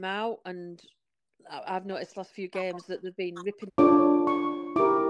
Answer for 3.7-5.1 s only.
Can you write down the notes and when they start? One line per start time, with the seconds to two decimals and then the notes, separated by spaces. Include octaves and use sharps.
3.78 D4 F4 A4 C#5 D6
4.27 C#6
4.76 E4 G4 A#4 D6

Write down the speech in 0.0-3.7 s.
out, and I- I've noticed last few games that they've been ripping